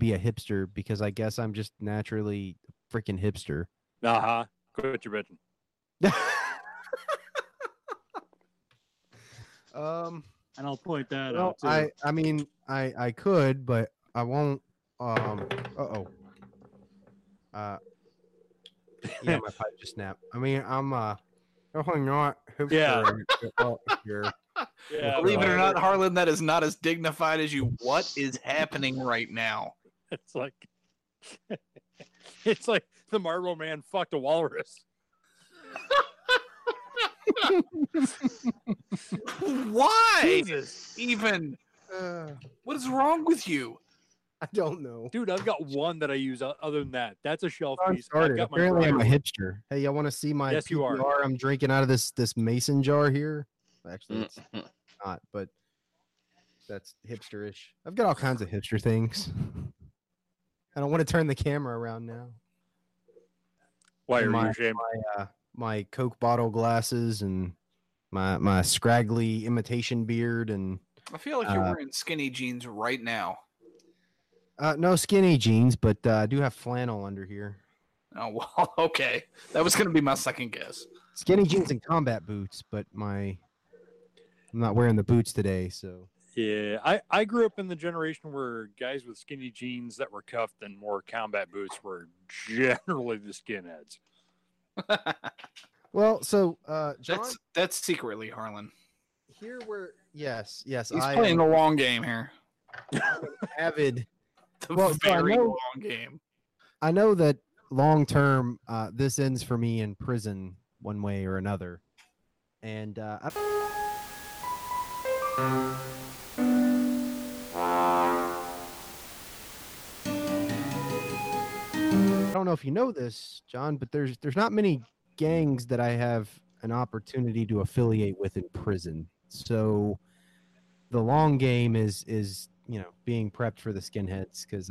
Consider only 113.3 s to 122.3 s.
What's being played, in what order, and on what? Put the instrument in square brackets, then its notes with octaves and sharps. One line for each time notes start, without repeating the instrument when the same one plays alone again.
[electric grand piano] G#4
G#5
B5
B5
C5
D6
C3
[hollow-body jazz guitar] B3 D4
[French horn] F2
[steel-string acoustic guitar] D4
A2
C#3
B4
G#4
G#5
G#4
D#4
G3
E3